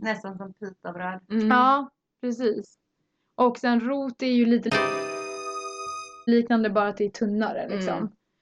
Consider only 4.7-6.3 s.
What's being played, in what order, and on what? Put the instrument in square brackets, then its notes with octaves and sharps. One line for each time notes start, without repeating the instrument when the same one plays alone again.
[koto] D#4 C5 D5 [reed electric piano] G4 B4 E5 [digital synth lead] D#6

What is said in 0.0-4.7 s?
Nästan som pitabröd. Mm. Ja, precis. Och sen rot är ju lite